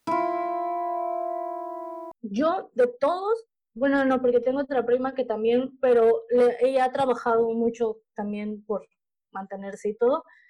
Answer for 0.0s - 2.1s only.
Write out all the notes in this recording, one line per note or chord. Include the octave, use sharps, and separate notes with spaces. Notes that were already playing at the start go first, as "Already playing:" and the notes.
E4 F4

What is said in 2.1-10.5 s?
Yo de todos, bueno, no, porque tengo otra prima que también, pero ella ha trabajado mucho también por mantenerse y todo.